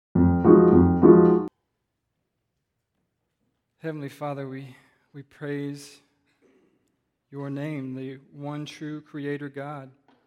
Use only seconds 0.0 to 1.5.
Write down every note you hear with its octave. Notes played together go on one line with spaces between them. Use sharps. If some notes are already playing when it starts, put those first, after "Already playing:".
F2
F3 G#3 D#4 F#4
F2
F3 G#3 D#4 F#4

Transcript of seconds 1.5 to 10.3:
Heavenly Father, we, we praise your name, the one true Creator God